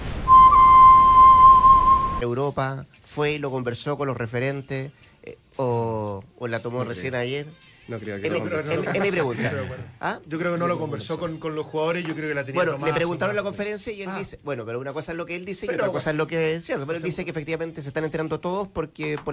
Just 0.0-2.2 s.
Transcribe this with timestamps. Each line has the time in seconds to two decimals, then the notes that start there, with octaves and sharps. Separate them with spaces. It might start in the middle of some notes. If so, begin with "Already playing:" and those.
0.28 C6
0.51 D6
0.55 C6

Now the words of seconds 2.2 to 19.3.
a Europa? ¿Fue y lo conversó con los referentes? eh, o, o la tomó recién ayer? No creo que Es lo mi- creo que no es- mi pregunta. ¿Ah? Yo creo que no lo conversó con, con los jugadores, yo creo que la tenía Bueno, le preguntaron en la conferencia y él Ah. dice, bueno, pero una cosa es lo que él dice y Pero- otra cosa es lo que es cierto, pero él dice que efectivamente se están enterando todos porque por